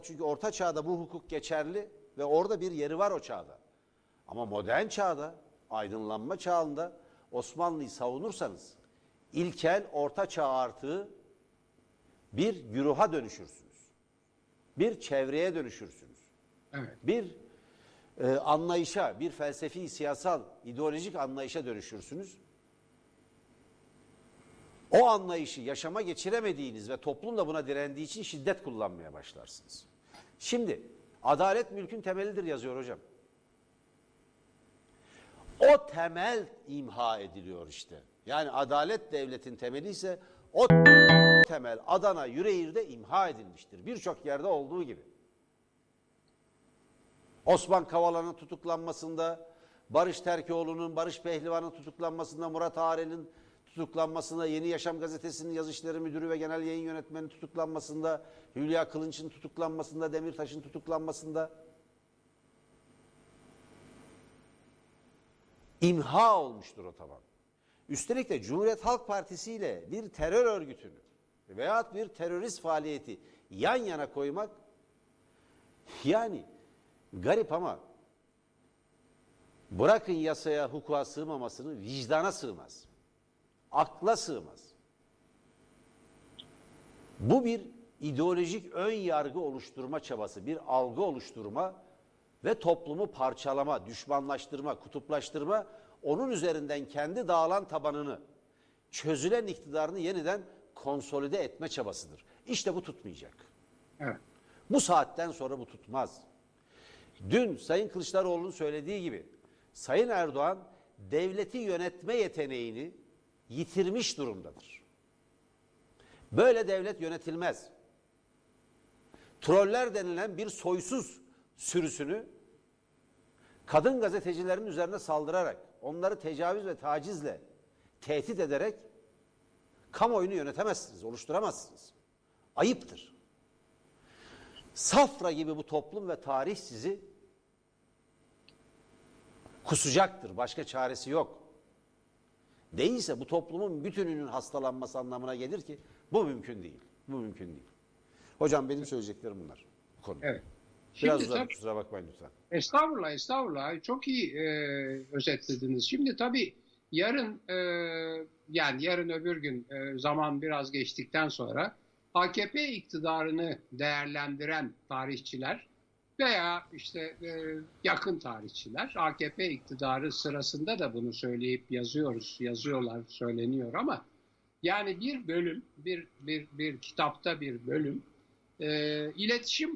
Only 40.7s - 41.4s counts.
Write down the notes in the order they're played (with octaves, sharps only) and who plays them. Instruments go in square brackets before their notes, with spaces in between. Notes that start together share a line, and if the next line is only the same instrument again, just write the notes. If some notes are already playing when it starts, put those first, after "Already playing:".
Already playing: [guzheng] E2 E3
[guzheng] D4 [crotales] A6
[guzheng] E3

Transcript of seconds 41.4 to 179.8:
temel Adana Yüreğir'de imha edilmiştir. Birçok yerde olduğu gibi. Osman Kavala'nın tutuklanmasında, Barış Terkioğlu'nun, Barış Pehlivan'ın tutuklanmasında, Murat Arel'in tutuklanmasında, Yeni Yaşam Gazetesi'nin yazışları müdürü ve genel yayın yönetmeni tutuklanmasında, Hülya Kılınç'ın tutuklanmasında, Demirtaş'ın tutuklanmasında imha olmuştur o taban. Üstelik de Cumhuriyet Halk Partisi ile bir terör örgütünü veyahut bir terörist faaliyeti yan yana koymak yani garip ama bırakın yasaya, hukuka sığmamasını vicdana sığmaz. Akla sığmaz. Bu bir ideolojik ön yargı oluşturma çabası, bir algı oluşturma ve toplumu parçalama, düşmanlaştırma, kutuplaştırma, onun üzerinden kendi dağılan tabanını, çözülen iktidarını yeniden konsolide etme çabasıdır. İşte bu tutmayacak. Evet. Bu saatten sonra bu tutmaz. Dün Sayın Kılıçdaroğlu'nun söylediği gibi Sayın Erdoğan devleti yönetme yeteneğini yitirmiş durumdadır. Böyle devlet yönetilmez. Troller denilen bir soysuz sürüsünü kadın gazetecilerin üzerine saldırarak, onları tecavüz ve tacizle tehdit ederek kamuoyunu yönetemezsiniz, oluşturamazsınız. Ayıptır. Safra gibi bu toplum ve tarih sizi Kusacaktır. Başka çaresi yok. Değilse bu toplumun bütününün hastalanması anlamına gelir ki bu mümkün değil. Bu mümkün değil. Hocam benim söyleyeceklerim bunlar. Bu konu. Evet. Biraz Şimdi uzadı kusura bakmayın lütfen. Estağfurullah, estağfurullah. Çok iyi e, özetlediniz. Şimdi tabii yarın, e, yani yarın öbür gün e, zaman biraz geçtikten sonra AKP iktidarını değerlendiren tarihçiler veya işte e, yakın tarihçiler AKP iktidarı sırasında da bunu söyleyip yazıyoruz, yazıyorlar, söyleniyor ama yani bir bölüm, bir bir bir kitapta bir bölüm e, iletişim